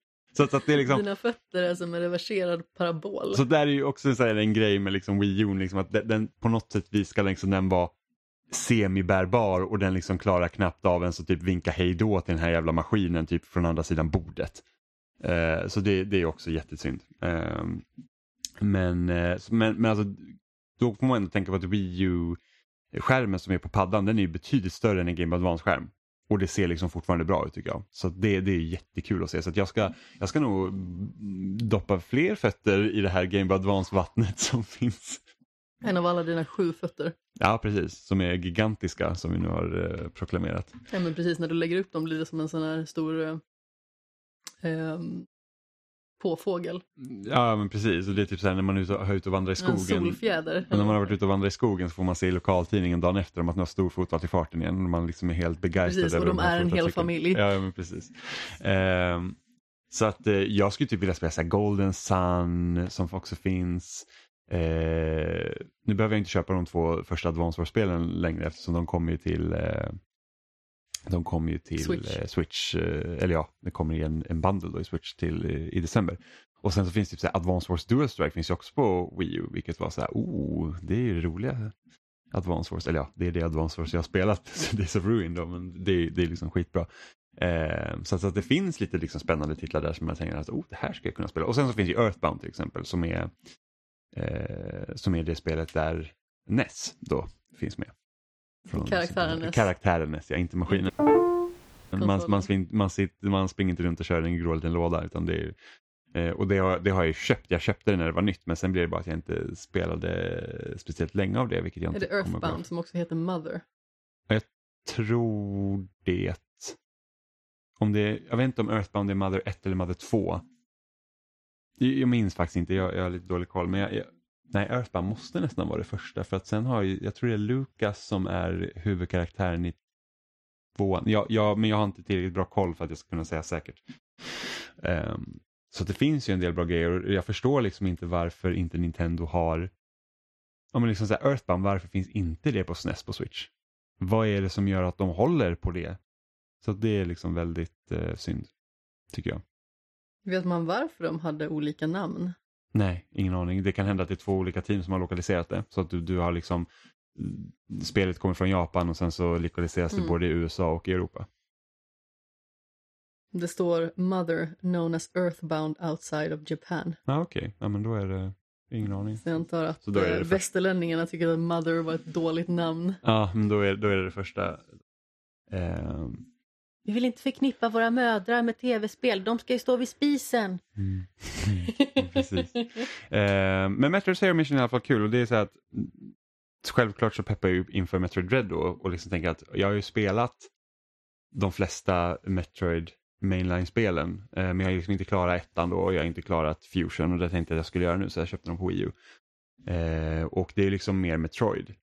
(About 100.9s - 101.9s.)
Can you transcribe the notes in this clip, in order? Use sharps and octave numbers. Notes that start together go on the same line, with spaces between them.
D4
A4
F4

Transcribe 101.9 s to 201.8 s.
Inte man, man, svin- man, sitter, man springer inte runt och kör en grå liten låda. Utan det är, eh, och det har, det har jag ju köpt. Jag köpte det när det var nytt men sen blev det bara att jag inte spelade speciellt länge av det. Vilket jag Är inte det. Earthbound som också heter Mother? tror det. Om det jag vet inte om Earthbound är Mother 1 eller Mother 2. Jag, jag minns faktiskt inte, jag, jag har lite dålig koll. Men jag, jag, nej, Earthbound måste nästan vara det första. För att sen har ju, jag tror det är Lucas som är huvudkaraktären i tvåan. Ja, ja, men jag har inte tillräckligt bra koll för att jag ska kunna säga säkert. Um, så det finns ju en del bra grejer och jag förstår liksom inte varför inte Nintendo har Ja, men liksom säger Earthbound, varför finns inte det på SNES på Switch? Vad är det som gör att de håller på det? Så det är liksom väldigt eh, synd, tycker jag. Vet man varför de hade olika namn? Nej, ingen aning. Det kan hända att det är två olika team som har lokaliserat det. Så att du, du har liksom mm, Spelet kommer från Japan och sen så lokaliseras det Mm. både i USA och i Europa. Det står Mother known as Earthbound outside of Japan. Ja, okej. Ja, men då är det ingen aning. Så jag antar att det eh, det första. västerlänningarna tycker att Mother var ett dåligt namn. Ja, men då är, då är det det första. Ehm, vi vill inte förknippa våra mödrar med tv-spel, de ska ju stå vid spisen. Mm. Mm, Precis. Eh, men Metroid Zero Mission är i alla fall kul och det är så att självklart så peppar jag ju inför Metroid Dread då och liksom tänker att jag har ju spelat de flesta Metroid Mainline-spelen eh, men jag har liksom inte klarat ettan då och jag har inte klarat Fusion och det tänkte jag att jag skulle göra nu så jag köpte dem på Wii U. Eh, och det är liksom mer Metroid.